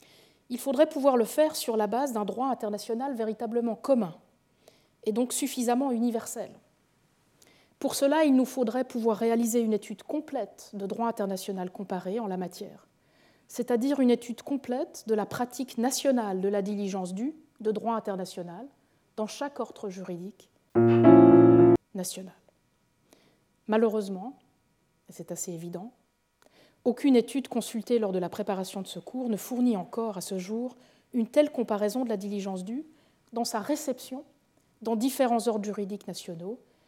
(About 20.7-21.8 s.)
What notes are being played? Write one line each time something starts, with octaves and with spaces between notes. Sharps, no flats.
A#2
F3 C#4 E4
A#2
F3